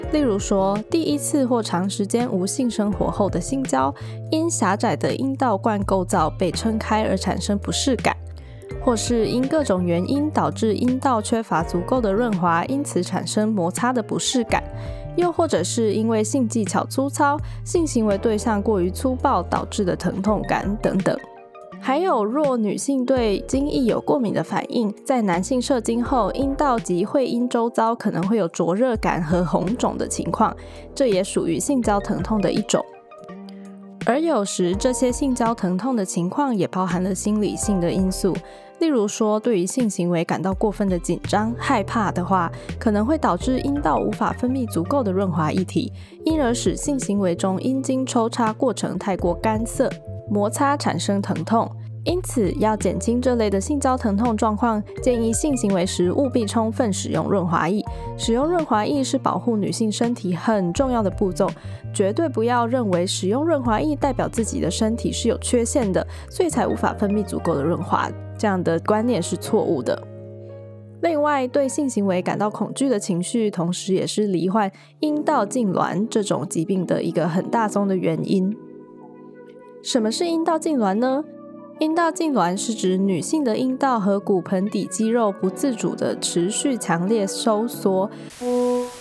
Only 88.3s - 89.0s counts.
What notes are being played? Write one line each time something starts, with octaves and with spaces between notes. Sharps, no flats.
B3